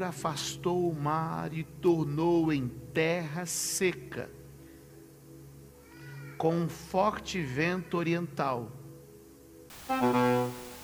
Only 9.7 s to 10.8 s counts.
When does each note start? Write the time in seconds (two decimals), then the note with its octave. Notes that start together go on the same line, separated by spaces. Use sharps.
9.90 C4
10.01 B2
10.13 B2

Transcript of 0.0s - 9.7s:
afastou o mar e tornou em terra seca, com um forte vento oriental,